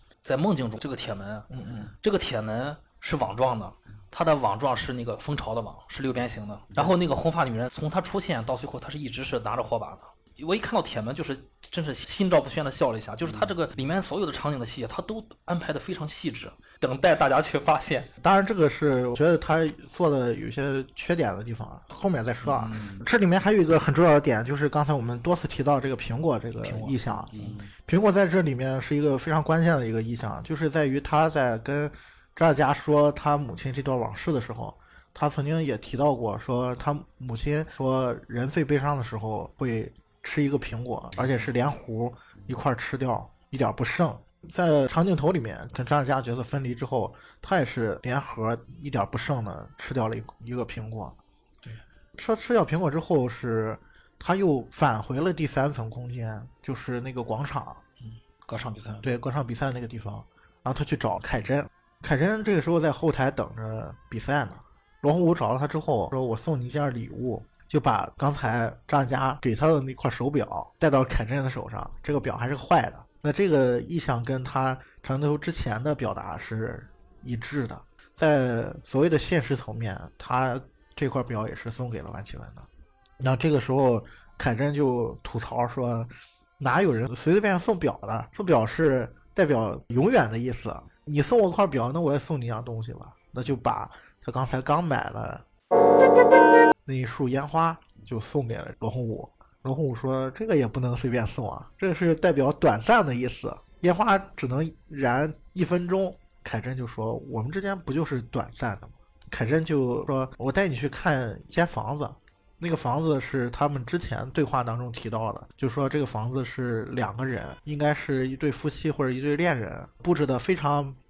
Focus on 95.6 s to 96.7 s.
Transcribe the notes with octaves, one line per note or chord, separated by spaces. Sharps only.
G2 D3 F#3 A#3
C5
B4
A2 F#3 A#3 D#4 C5
B4
A#4